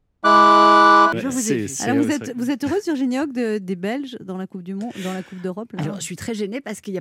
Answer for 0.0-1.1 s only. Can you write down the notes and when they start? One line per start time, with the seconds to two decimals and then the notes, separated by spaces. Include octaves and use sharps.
0.24 G#3 E4 D6 F#6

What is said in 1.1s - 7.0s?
Ouais, je vous ai vu. Alors vous ouais, êtes, vous êtes heureuse, Virginie Hoc, de- des Belges dans la Coupe du Monde, dans la Coupe d'Europe Alors, je suis très gênée parce qu'il n'y a